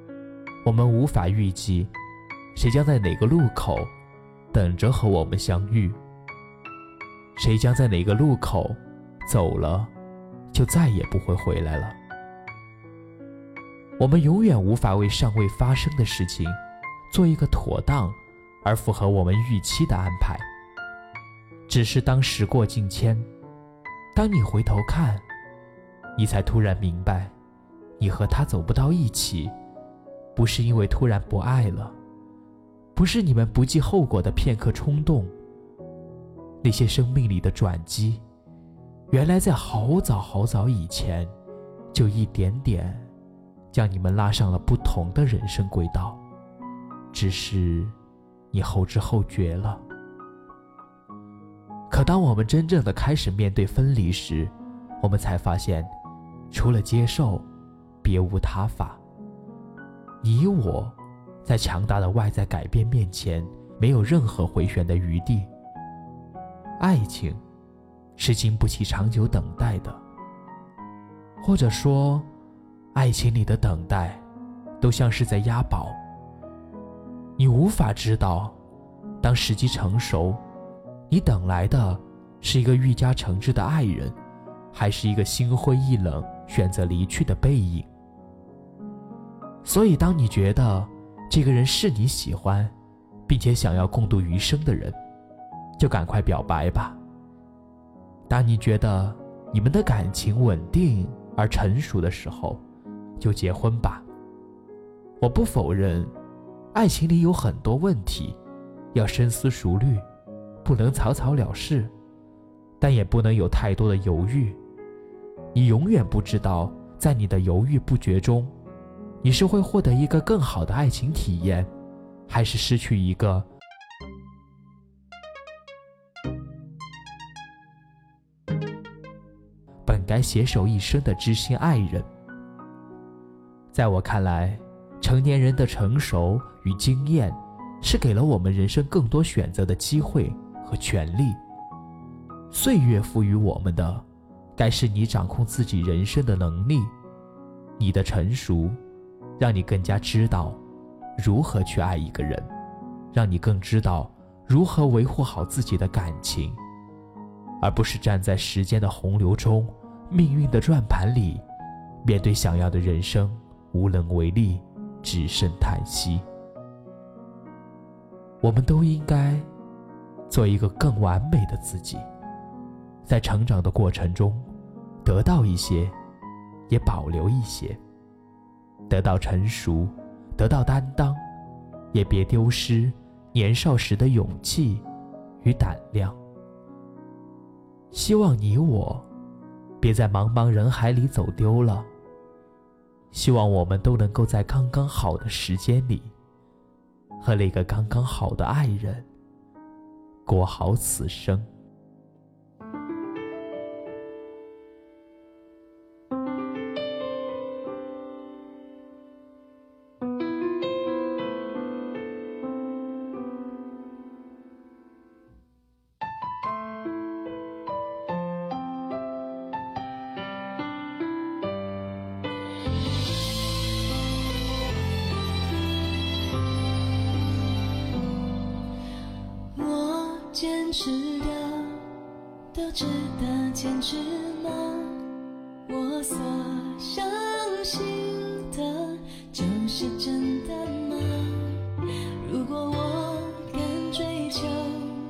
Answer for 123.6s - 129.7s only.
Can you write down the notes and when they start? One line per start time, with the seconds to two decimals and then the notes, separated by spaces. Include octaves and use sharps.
123.61 F5
123.71 G5
123.81 G#5
123.90 A#5
124.00 C#2 C#3 G3 C6
125.12 F5
125.23 D#5
125.35 C#5
125.47 D#5
125.68 C#5
126.16 F5
126.24 C2 C3 D#3 D#5
126.80 C6
126.93 A#5
127.06 G#5
127.20 A#5
127.36 G#5
128.48 G1 G2 D#3 G#3 C5
128.61 G#4
128.67 A#4
128.85 A#4
129.04 C5